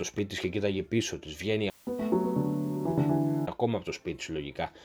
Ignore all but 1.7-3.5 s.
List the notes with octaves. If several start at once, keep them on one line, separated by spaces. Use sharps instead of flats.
B3
A3
F#3
B3
D3
E3
D3
E3